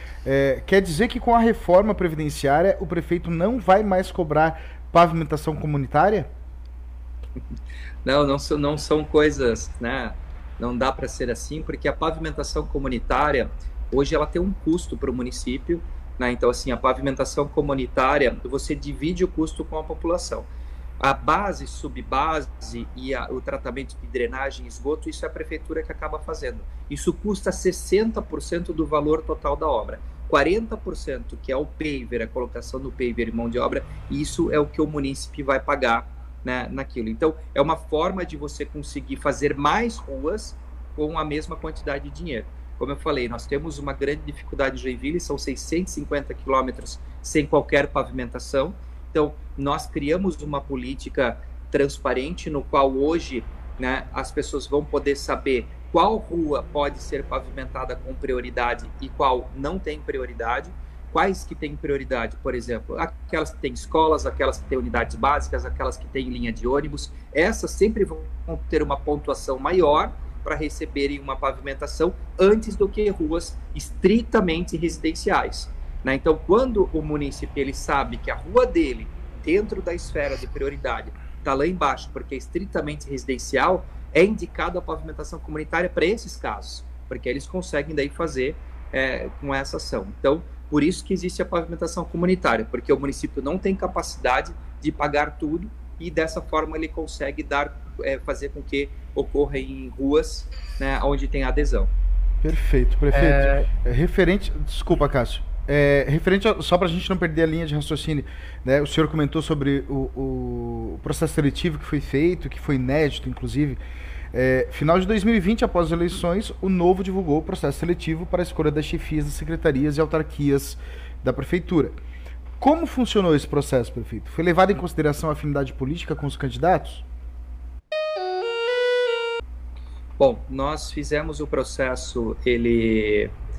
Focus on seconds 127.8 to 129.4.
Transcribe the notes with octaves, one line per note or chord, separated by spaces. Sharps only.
D#5
F#4
A#4
B4
A#4